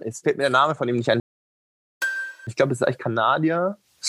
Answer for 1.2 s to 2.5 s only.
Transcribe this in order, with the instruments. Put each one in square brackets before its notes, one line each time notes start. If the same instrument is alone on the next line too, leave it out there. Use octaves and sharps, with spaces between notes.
[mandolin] G6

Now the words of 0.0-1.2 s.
Es fällt mir der Name von ihm nicht ein.